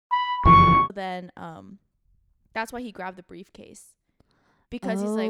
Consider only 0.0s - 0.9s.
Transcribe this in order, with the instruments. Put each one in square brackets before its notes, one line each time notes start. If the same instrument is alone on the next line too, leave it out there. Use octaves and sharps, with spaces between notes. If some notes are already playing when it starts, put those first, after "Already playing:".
[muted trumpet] B5
[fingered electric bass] F#1 F2 E3 [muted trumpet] C#6